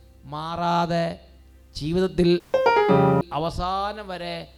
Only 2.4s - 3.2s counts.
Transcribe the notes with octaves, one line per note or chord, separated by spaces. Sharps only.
C5
A#4
G#4
F2 C#3 G3 G4